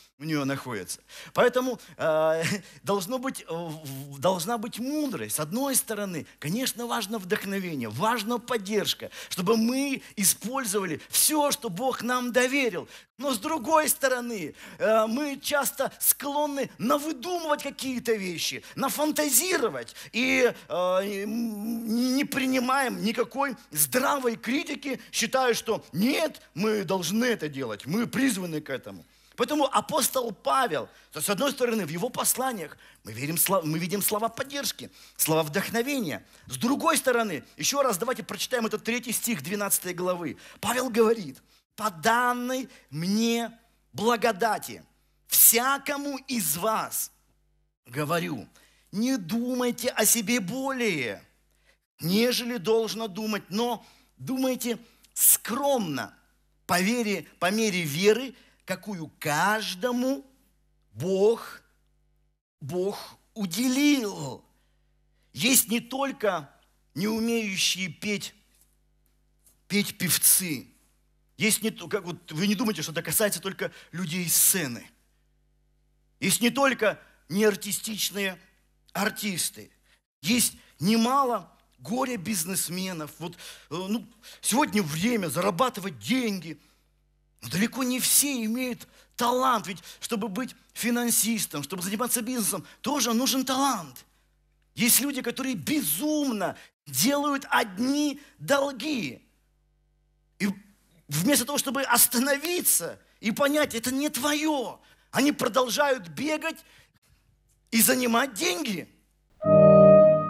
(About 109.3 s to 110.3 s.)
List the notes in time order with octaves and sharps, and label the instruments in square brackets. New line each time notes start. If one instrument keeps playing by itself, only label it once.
[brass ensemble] G2 D#3 G3 A#3 D4 D#5